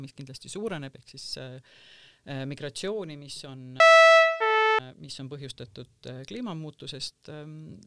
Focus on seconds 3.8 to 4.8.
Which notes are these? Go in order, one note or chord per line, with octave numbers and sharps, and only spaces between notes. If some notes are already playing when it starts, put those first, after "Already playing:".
Already playing: E5
A4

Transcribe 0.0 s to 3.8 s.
mis kindlasti suureneb, ehk siis äh, Äh, migratsiooni, mis on,